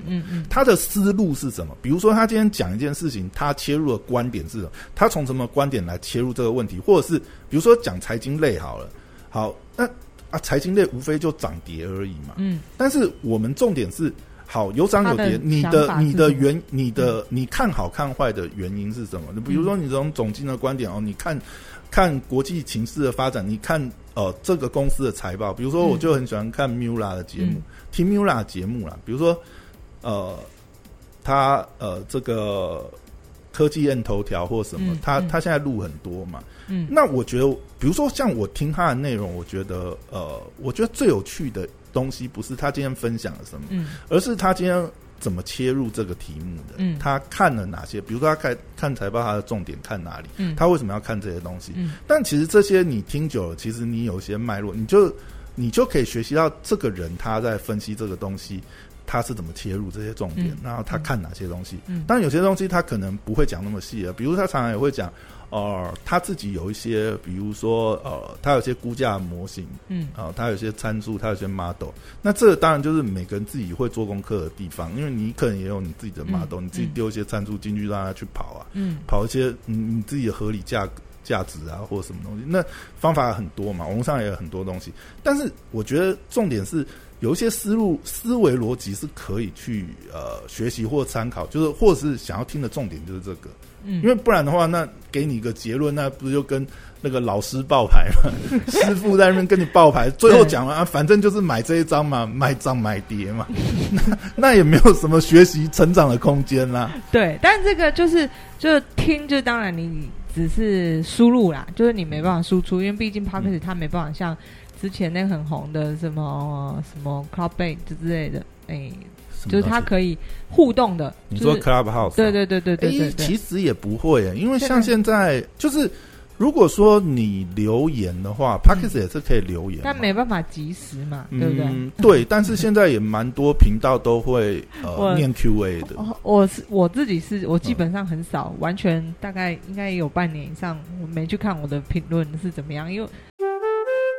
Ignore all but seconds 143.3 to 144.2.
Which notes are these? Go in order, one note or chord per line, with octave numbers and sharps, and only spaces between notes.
G4
A4
C5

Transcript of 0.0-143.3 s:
嗯嗯嗯他的思路是什么？比如说，他今天讲一件事情，他切入的观点是什么？他从什么观点来切入这个问题？或者是比如说讲财经类好了，好，那啊，财经类无非就涨跌而已嘛。嗯但是我们重点是，好有涨有跌，你的你的原你的你看好看坏的原因是什么？你比如说你从总经的观点哦，你看看国际情势的发展，你看 呃这个公司的财报，比如说嗯我就很喜欢看 Mula 的节目，嗯。听 Mula 的节目啦，比如说 呃他呃这个科技链头条或什么嗯，他嗯。他现在录很多嘛，嗯。那我觉得，比如说像我听他的内容，我觉得呃，我觉得最有趣的东西不是他今天分享了什么，嗯。而是他今天怎么切入这个题目的，嗯。他看了哪些，比如说他看看财报，他的重点看哪里，嗯。他为什么要看这些东西？嗯。但其实这些你听久了，其实你有一些脉络，你就你就可以学习到这个人他在分析这个东西，他是怎么切入这些重点，嗯然后他看哪些东西。嗯当然有些东西他可能不会讲那么细啊，比如他常常也会讲，呃，他自己有一些，比如说呃，他有些估价模型，嗯啊、他有些参数，他有些 model。那这个当然就是每个人自己会做功课的地方，因为你可能也有你自己的 model，、嗯你自己丢一些参数进去让他去跑啊，嗯跑一些你你自己的合理价 价值啊，或者什么东西。那方法很多嘛，网络上也有很多东西。但是我觉得重点是有一些思路、思维逻辑是可以去呃学习或参考，就是或者是想要听的重点就是这个。嗯，因为不然的话，那给你一个结论，那不就跟那个老师爆牌嘛？师傅在那边跟你爆牌，最后讲完啊，反正就是买这一张嘛，买涨买跌嘛，那那也没有什么学习成长的空间啦。对，但这个就是 就是听，就当然你只是输入啦，就是你没办法输出，因为毕竟 p o d c a s t 它没办法像 之前那个很红的什么什么 Cloudbase 之类的，哎，就是它可以互动的。你说 Clubhouse，啊对对对对对其实也不会耶，因为像现在就是。如果说你留言的话 p o d c a s t 也是可以留言嘛，但没办法及时嘛，对不对？嗯，对，但是现在也蛮多频道都会呃 念 Q&A 的，哦，我是我自己是我基本上很少，完全大概应该也有半年以上，我没去看我的评论是怎么样，因为